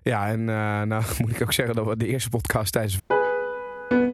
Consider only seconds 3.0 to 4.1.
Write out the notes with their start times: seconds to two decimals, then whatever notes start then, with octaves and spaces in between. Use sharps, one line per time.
3.10 G#4 B4
3.91 B3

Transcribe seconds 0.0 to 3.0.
Ja, en eh, nou moet ik ook zeggen dat we de eerste podcast tijdens de